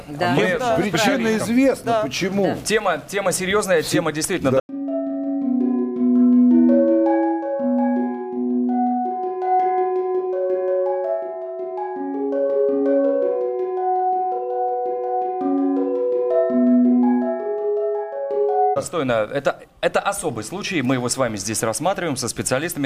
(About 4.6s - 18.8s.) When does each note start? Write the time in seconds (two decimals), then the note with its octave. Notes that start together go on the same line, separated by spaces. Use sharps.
4.69 C#4
4.88 E5
5.07 C#4
5.23 C#4
5.42 B3
5.60 F#4
5.79 F#4
5.96 B3
6.15 B3
6.33 B3
6.51 E4
6.69 C#5
6.88 E4
7.06 G#5
7.23 G#5
7.42 C#5
7.59 B3
7.78 G#5
7.96 F#4
8.14 F#4
8.32 B3
8.50 B3
8.69 F#5
8.87 F#5
9.05 F#4
9.23 F#4
9.42 F#5
9.60 F#4
9.78 F#4
9.96 F#4
10.15 F#4
10.33 C#5
10.50 F#4
10.68 C#5
10.86 G#5
11.04 E5
11.22 F#4
11.42 E5
11.59 F#4
11.77 G#5
11.96 C#4
12.14 G#4
12.32 C#5
12.50 G#4
12.68 C#4
12.86 C#5
13.04 B4
13.22 F#4
13.41 F#4
13.59 F#4
13.77 F#5
13.96 F#5
14.13 F#4
14.32 B4
14.50 F#5
14.68 B4
14.86 F#4
15.04 F#5
15.22 F#4
15.41 C#4
15.58 F#4
15.76 B4
15.95 B4
16.12 F#4
16.30 E5
16.50 B3
16.67 B3
16.85 F#4
17.03 G#5
17.22 E5
17.40 G#4
17.58 G#4
17.77 E5
17.95 G#5
18.12 C#5
18.31 G#4
18.49 F#5